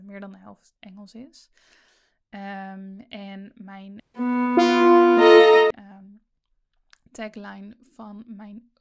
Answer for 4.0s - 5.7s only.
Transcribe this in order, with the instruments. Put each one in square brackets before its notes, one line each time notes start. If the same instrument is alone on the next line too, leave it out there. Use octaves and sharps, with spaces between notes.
[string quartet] B3
[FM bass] F4
[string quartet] A4 D#5 A#5